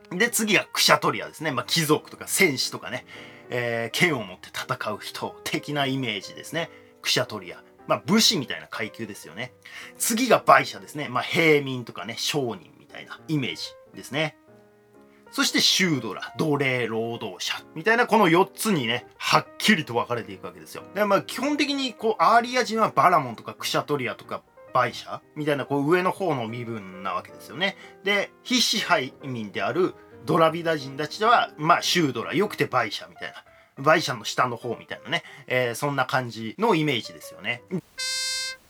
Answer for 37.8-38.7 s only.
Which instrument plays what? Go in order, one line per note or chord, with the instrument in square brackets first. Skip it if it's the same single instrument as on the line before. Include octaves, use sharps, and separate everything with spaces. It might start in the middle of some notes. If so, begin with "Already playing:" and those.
[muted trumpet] C5